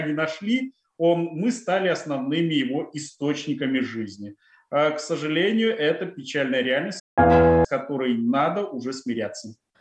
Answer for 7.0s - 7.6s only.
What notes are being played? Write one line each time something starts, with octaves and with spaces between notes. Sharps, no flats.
E2 F5 G#5